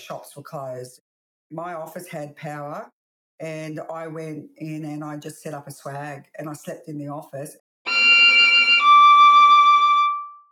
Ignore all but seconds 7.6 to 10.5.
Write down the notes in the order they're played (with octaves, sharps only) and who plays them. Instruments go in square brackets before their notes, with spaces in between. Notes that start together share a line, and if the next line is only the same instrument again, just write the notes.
[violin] F6 D7
D6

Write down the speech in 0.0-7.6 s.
shops were closed. My office had power and I went in and I just set up a swag and I slept in the office